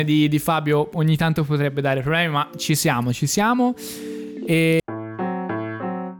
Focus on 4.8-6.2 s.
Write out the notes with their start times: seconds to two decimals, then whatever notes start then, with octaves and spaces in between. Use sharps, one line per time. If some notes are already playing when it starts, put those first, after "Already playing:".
4.88 A2
5.19 F#3 C4
5.49 A2
5.80 F#3 C4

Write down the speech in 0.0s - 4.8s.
di, di Fabio ogni tanto potrebbe dare problemi, ma ci siamo, ci siamo. E